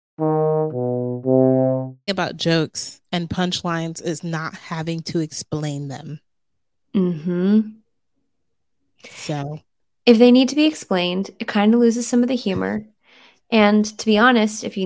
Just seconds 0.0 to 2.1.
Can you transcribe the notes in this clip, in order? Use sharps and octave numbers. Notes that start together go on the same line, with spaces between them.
D#3
B2
C3